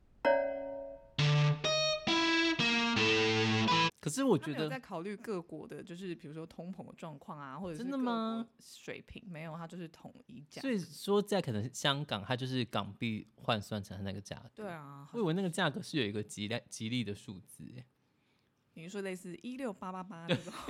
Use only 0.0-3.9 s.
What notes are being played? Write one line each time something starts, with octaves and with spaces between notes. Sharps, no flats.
C#4 C#5 D5 E5 F#5 A#5
D3
D#5
E4
A#3
A2 A3
E3 B4